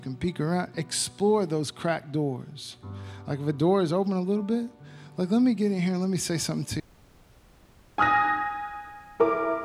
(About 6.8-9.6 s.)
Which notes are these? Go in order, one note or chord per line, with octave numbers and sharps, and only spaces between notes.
G#5 D#6 F6 F#6 A#6
E4 A#4 D6